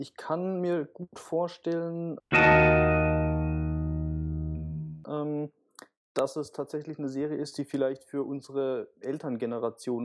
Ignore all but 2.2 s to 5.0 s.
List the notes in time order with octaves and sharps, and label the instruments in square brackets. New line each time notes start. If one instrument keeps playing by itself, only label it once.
[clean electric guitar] D#2 F#4 A#4 D#5 A5